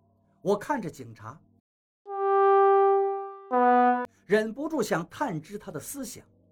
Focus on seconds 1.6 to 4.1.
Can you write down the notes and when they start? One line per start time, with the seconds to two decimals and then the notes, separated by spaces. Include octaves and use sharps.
2.09 G4
3.52 B3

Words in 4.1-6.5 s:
忍不住想探知他的思想，